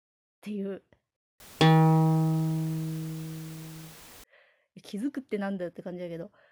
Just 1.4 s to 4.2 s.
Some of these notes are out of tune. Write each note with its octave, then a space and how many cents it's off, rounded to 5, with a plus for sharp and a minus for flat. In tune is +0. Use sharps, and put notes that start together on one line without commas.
D#3 +45